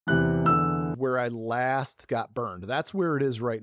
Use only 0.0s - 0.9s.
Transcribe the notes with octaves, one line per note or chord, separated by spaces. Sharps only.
E2 C3 E3 F#6
E2 D3 E6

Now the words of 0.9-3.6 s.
where I last got burned. That's where it is right